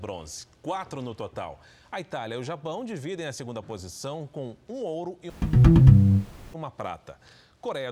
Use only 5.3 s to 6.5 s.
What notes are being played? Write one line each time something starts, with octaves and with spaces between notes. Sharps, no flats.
D#3
B2
E3
C3
G2